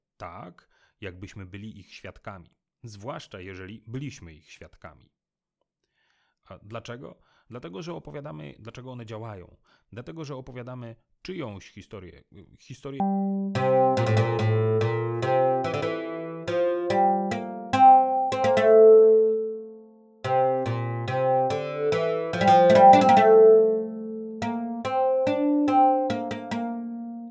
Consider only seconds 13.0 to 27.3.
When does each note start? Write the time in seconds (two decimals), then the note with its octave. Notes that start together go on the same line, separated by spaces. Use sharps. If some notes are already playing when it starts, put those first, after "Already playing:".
Already playing: G3
13.55 C3
13.97 A#2
14.06 A2
14.17 A#2
14.39 A2
14.81 A#2
15.22 C3
15.64 E3
15.74 D3
15.82 E3
16.48 F3
16.90 G3
17.31 A#3
17.73 C4
18.32 C4
18.44 A#3
18.57 A3
20.24 C3
20.66 A#2
21.08 C3
21.50 D3
21.92 E3
22.33 F3
22.41 G3
22.48 F3
22.70 A3
22.75 G3
22.93 D4
23.01 C4
23.09 A#3
23.17 A3
24.42 A#3
24.85 C4
25.27 D4
25.68 C4
26.10 A#3
26.31 A#3
26.51 A#3